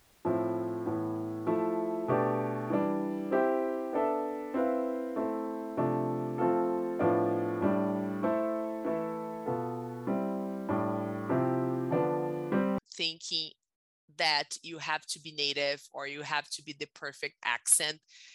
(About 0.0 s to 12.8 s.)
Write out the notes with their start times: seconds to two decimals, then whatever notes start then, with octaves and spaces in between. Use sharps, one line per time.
0.25 A2 F3 C4 E4
0.86 A2 E3 B3
1.47 F3 A3 E4
2.08 B2 A3 D4 G4 D5
2.70 E3 G3 D4
3.31 C4 E4 G4 C5
3.93 B3 D4 A4 E5
4.54 C4 E4 B4 F5
5.16 A3 C4 E4
5.77 C3 F3 A3 D4
6.38 F3 A3 C4 F4 A4
6.99 A2 F3 B3 D4 F4
7.61 A2 G3 D4
8.23 A3 E4 A4 C5
8.85 E3 A3 E4 A4
9.46 B2 B3 F4 A4
10.07 G3 C4 E4
10.69 A2 G3 D4
11.29 C3 F3 C4 E4 G4
11.91 D3 F3 B3 D4
12.52 G3 C4 G4